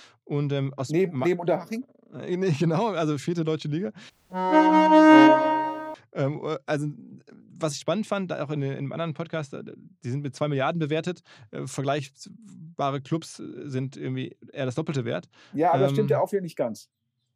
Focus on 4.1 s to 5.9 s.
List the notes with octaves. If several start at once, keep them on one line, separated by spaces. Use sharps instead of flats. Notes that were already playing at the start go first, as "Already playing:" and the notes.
F#3
D#4
D#4
D#4
C#3